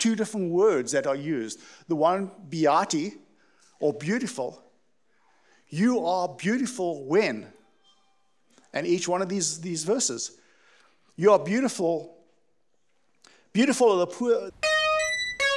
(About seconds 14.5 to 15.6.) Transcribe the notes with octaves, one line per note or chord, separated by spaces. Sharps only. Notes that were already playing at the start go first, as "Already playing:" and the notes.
D#5
B6
C#5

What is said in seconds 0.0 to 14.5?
two different words that are used. The one, beati, or beautiful. You are beautiful when? And each one of these, these verses. You are beautiful. Beautiful are the pure,